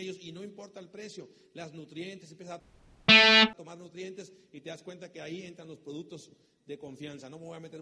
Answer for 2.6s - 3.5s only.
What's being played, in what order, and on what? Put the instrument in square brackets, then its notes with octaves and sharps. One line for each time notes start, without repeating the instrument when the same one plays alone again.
[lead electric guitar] A3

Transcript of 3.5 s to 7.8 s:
a tomar nutrientes y te das cuenta que ahí entran los productos de confianza. No me voy a meter